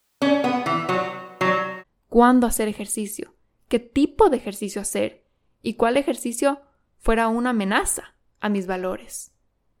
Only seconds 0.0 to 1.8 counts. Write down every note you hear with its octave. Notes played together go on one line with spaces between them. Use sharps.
C#4
B3
E3
F#3
F#3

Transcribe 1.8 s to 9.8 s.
cuándo hacer ejercicio, qué tipo de ejercicio hacer y cuál ejercicio fuera una amenaza a mis valores.